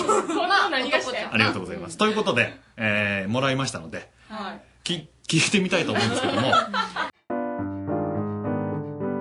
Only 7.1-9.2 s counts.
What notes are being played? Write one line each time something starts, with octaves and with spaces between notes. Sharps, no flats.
B3 D4 F4
G2
D#3 G#3 D4 F4
G#2
D#3 B3 D4
D3
G3 B3